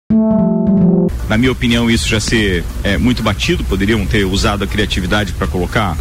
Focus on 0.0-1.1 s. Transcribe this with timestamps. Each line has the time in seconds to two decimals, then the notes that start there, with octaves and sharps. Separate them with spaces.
0.10 A3
0.31 G3
0.39 F3
0.67 G3
0.77 G3
0.81 F3